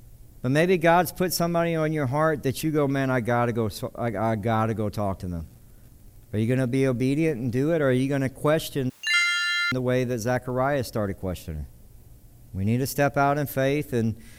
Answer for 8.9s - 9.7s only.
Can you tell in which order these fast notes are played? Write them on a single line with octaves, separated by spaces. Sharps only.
F7 A6 C7 F6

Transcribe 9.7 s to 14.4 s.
the way that Zachariah started questioning? We need to step out in faith and